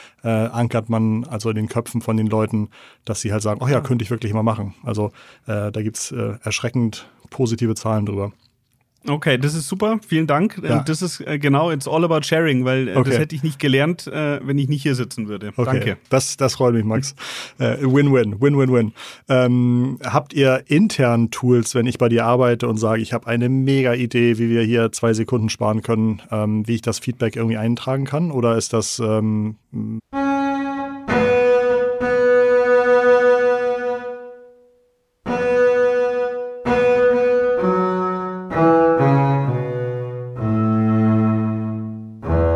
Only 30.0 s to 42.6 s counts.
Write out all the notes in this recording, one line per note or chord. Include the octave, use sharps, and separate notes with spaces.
C#4
B3
B3
B3
B3
B3
F#3
E3
C#3
B2
A2
E2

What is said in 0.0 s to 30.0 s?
äh, ankert man also in den Köpfen von den Leuten, dass sie halt sagen, oh ja, könnte ich wirklich mal machen. Also äh, da gibt's äh, erschreckend positive Zahlen drüber. Okay, das ist super. Vielen Dank. Ja. Das ist äh, genau, it's all about sharing, weil äh, okay. das hätte ich nicht gelernt, äh, wenn ich nicht hier sitzen würde. Okay. Danke. Das, das freut mich, Max. Win-win, win-win-win. Ähm, habt ihr intern Tools, wenn ich bei dir arbeite und sage, ich habe eine mega Idee, wie wir hier zwei Sekunden sparen können, ähm, wie ich das Feedback irgendwie eintragen kann? Oder ist das, ähm,